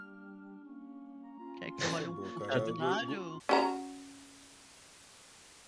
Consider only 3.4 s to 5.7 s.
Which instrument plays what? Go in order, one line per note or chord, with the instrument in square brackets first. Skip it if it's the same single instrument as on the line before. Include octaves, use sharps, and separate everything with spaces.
[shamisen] C#4 F#4 A#5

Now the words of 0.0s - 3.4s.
Quer que eu role um cara. de